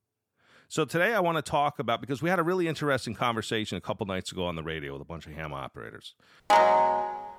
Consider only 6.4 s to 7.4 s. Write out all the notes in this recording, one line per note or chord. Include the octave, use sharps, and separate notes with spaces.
B2 F#3 G#3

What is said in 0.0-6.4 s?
So today I want to talk about because we had a really interesting conversation a couple nights ago on the radio with a bunch of ham operators.